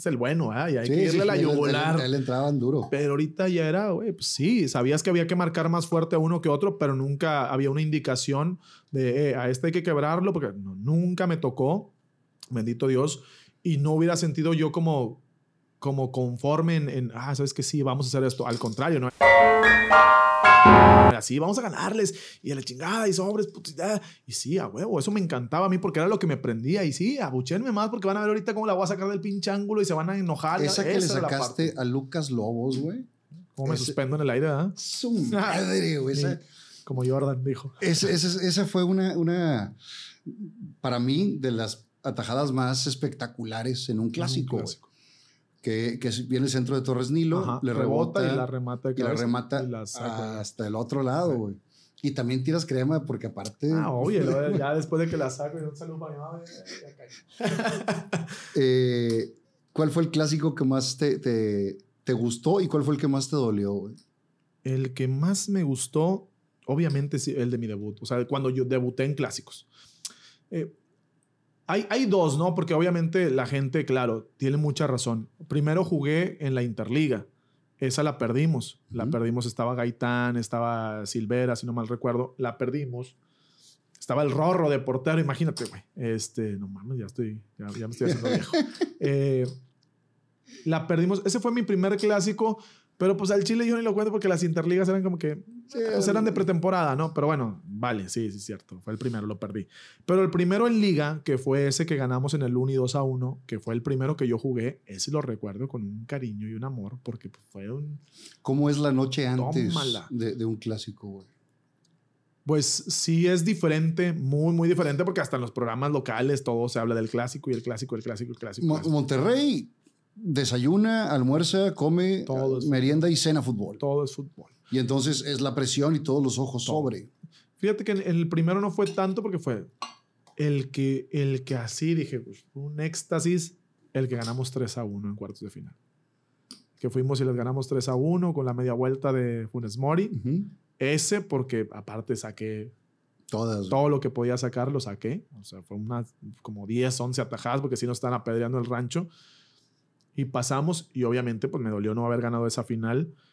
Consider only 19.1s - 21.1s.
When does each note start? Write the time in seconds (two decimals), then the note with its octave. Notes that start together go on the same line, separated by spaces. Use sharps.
19.21 C#5 F5 A#5 C#6 B6
19.40 A3
19.63 G#6 A#6 D7
19.90 D#5 G5 A#5 C6 D6 F6
20.43 F#5 C6 F6 G#6 C#7 E7
20.65 F2 G#2 B2 F#3 G#5 B5